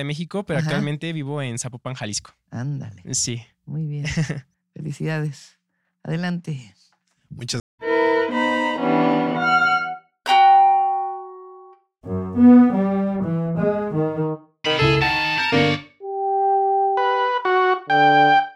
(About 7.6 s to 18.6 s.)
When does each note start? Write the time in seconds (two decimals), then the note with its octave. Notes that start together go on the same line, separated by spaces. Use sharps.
7.82 E4 A#4 B4
8.32 B3 D#4 C5 A#5 B5
8.80 E3 G3 B3 C#4 D4
9.35 F#5 F6
10.26 F#4 G5 A#5 F#6
12.05 F#2
12.38 B3
12.74 G3
13.23 E3
13.59 G#3
13.93 D#3
14.66 C3 D#3 B5
14.79 F#1 C#2 E4 G#4 A4
15.02 D#3 F#5 A5
15.38 A#4 G6 C#7
15.52 G1 A#3 D4 C#5 D5 A#6
16.03 G4
16.97 B4
17.45 F#4
17.90 D3 G5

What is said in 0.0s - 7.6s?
México, pero actualmente vivo en Zapopan, Jalisco. Ándale. Sí. Muy bien. Felicidades. Adelante. Muchas